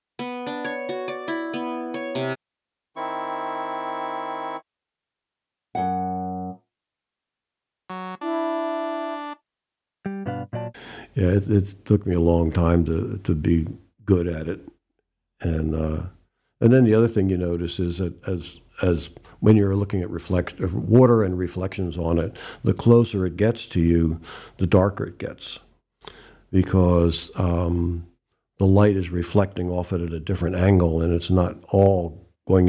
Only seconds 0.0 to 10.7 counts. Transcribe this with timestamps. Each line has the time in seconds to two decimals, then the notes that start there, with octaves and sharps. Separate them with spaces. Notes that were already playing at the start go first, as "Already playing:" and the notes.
0.19 B3
0.46 D4
0.65 C#5
0.89 F#4
1.08 D5
1.28 E4
1.53 B3
1.94 C#5
2.15 C3
2.96 D#3 C4 E4 C#6
5.75 F#2 F#5
7.90 F#3
8.21 D4 E4
10.06 G3
10.26 G2 B2 B3 D4 B4 F5
10.53 A#2 F#3 D5 A5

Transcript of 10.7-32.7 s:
Yeah, it, it, took me a long time to to be good at it, and uh, and then the other thing you notice is that as as when you're looking at reflect water and reflections on it, the closer it gets to you, the darker it gets, because um, the light is reflecting off it at a different angle, and it's not all going